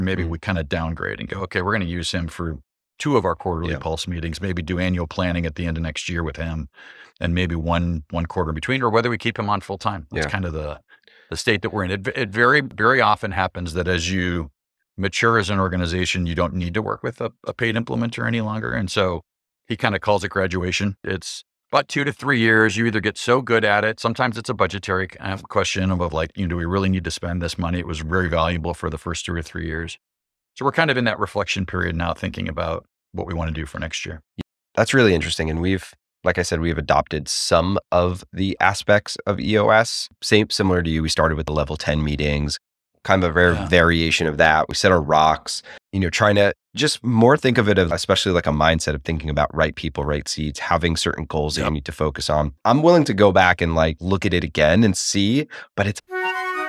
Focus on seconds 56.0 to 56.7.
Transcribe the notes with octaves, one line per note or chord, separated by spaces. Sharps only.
F#4
A#5
C6
C#6
D#4 D#6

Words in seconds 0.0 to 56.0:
Maybe mm-hmm. we kind of downgrade and go, okay, we're going to use him for two of our quarterly yeah. pulse meetings, maybe do annual planning at the end of next year with him and maybe one one quarter in between or whether we keep him on full time. That's yeah. kind of the the state that we're in. It, it very very often happens that as you mature as an organization, you don't need to work with a, a paid implementer any longer. And so he kind of calls it graduation. It's about two to three years. You either get so good at it. Sometimes it's a budgetary uh, question of like, you know, do we really need to spend this money? It was very valuable for the first two or three years. So we're kind of in that reflection period now, thinking about what we want to do for next year. That's really interesting. And we've, like I said, we've adopted some of the aspects of EOS. Same, similar to you, we started with the level 10 meetings, kind of a rare yeah. variation of that. We set our rocks, you know, trying to just more think of it as especially like a mindset of thinking about right people, right seats, having certain goals yep. that you need to focus on. I'm willing to go back and like look at it again and see, but it's